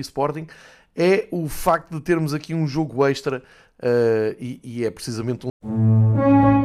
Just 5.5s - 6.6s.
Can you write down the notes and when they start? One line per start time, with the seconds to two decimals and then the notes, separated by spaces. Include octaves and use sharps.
5.65 A2
6.19 C#4